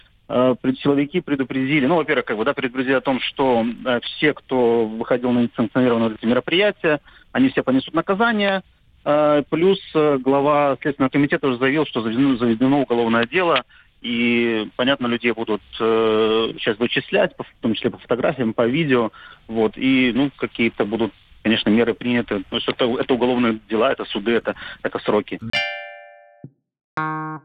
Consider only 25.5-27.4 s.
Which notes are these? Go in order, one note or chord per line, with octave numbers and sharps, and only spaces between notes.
D5 F5 G5
D#3